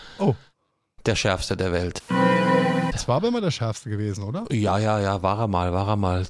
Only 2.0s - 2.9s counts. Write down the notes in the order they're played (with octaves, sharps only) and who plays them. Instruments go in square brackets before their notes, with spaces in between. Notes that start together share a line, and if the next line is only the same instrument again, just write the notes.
[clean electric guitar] B1 [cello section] E3 C4 B4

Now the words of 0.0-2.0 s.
Oh der schärfste der Welt.